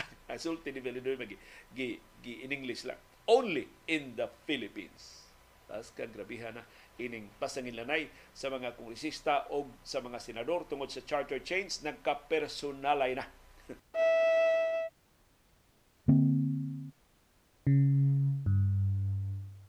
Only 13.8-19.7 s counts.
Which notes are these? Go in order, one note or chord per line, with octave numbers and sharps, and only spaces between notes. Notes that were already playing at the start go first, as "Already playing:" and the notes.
E5
D3 A#3 C4
C#3
G2